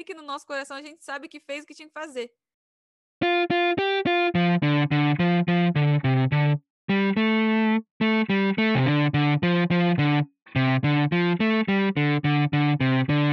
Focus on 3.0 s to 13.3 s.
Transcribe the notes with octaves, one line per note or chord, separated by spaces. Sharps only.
F4
F4
G4
F4
F3
D3
D3
F3
F3
D3
C3
D3
G3
A3
A3
G3
A3
C3
D3
D3
F3
F3
D3
C3
D3
F3
A3
G3
D3
D3
D3
C3
D3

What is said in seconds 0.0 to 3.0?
que no nosso coração a gente sabe que fez o que tinha que fazer.